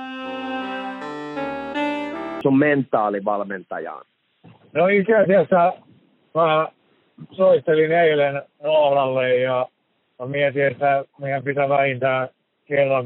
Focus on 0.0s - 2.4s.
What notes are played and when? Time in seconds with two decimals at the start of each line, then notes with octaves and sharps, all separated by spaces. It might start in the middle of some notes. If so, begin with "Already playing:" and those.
Already playing: C4
0.23 F#2
0.60 G3
0.99 D3
1.36 D#2 C#4
1.74 D#2 D4
2.13 G3 E4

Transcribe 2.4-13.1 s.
sun mentaalivalmentajaan? No itse asiassa mä soittelin eilen Noolalle ja mä mietin, että meidän pitää vähintään kerran